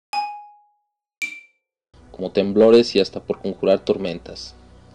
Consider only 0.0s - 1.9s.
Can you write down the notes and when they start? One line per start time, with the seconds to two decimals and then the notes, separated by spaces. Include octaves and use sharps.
0.13 G#5
1.22 D7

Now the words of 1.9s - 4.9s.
como temblores y hasta por conjurar tormentas.